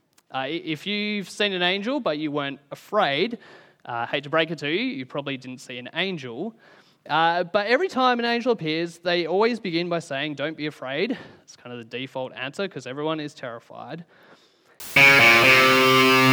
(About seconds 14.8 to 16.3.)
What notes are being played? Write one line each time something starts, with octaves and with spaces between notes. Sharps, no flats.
C#3
A#2
C3